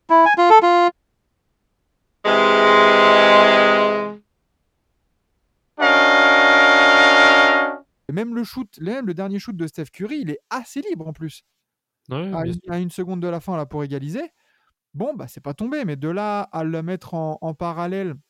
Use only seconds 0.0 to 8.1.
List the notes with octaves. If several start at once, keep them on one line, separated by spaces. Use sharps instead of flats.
E4
G#5
F4
A4
F4
C3 E3 G#3
C#4 D4 F#4 A#4 D#5 F5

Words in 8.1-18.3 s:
Et même le shoot, même le dernier shoot de Steph Curry, il est assez libre en plus. Ouais, À une, à une seconde de la fin là pour égaliser. Bon, bah c'est pas tombé, mais de là à le mettre en, en parallèle